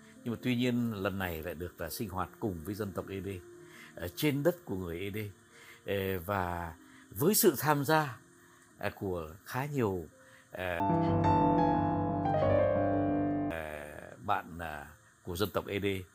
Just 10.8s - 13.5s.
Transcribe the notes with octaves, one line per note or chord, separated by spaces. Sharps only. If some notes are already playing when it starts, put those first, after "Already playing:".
Already playing: G2 A5
E3
G1
G1 A5
G2
E3 G#5
G1
G1
G2
D3 G5
D#5
G1 C#5
D5
G1 C5
G2
D3
G1